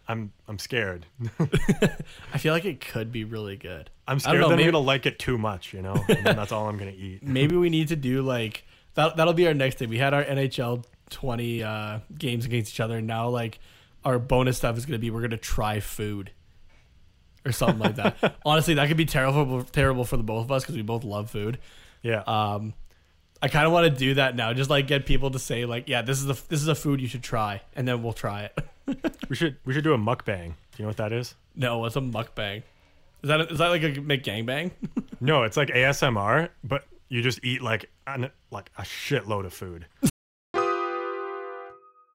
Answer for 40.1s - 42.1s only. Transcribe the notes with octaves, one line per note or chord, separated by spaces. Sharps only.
F4 G4 B4 D#6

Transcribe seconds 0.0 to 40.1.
I'm I'm scared. I feel like it could be really good. I'm scared know, that maybe- I'm going to like it too much, you know, and then that's all I'm going to eat. Maybe we need to do like that. That'll be our next thing. We had our NHL 20 uh, games against each other. And now like our bonus stuff is going to be we're going to try food or something like that. Honestly, that could be terrible terrible for the both of us because we both love food. Yeah. Um, I kind of want to do that now. Just like get people to say like, yeah, this is the this is a food you should try, and then we'll try it. we should we should do a mukbang. Do you know what that is? no, what's a mukbang? Is that is that like a McGangbang? No, it's like ASMR, but you just eat like an, like a shitload of food,